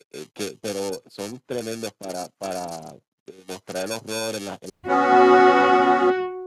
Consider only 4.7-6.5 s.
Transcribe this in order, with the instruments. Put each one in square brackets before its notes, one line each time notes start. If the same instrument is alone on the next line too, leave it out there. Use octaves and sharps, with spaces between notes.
[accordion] B3 C#4 [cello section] F#4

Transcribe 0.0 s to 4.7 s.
eh, que, pero son tremendos para, para eh, mostrar el horror en, la- en